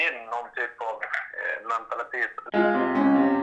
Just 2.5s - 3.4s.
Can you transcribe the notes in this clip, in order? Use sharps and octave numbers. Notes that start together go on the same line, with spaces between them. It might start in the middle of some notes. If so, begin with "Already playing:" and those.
G#3 F4
C3
C#2 C#4
C3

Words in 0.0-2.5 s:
in någon typ av eh, mentalitet,